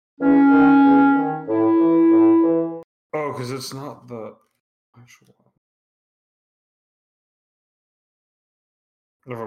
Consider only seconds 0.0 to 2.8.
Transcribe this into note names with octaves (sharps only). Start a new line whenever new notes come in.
E2 C#4
D#3
E2
D#3
A2 E4
E3
A2
E3